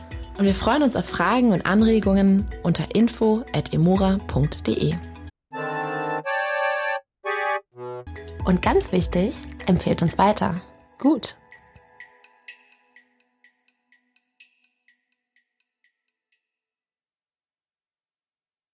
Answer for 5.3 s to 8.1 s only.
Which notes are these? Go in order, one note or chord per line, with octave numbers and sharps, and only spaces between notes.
D3 D#3 C4 A5
C#5 D5 G5 A5
G4 G#4 D5 G#5 C#6
B2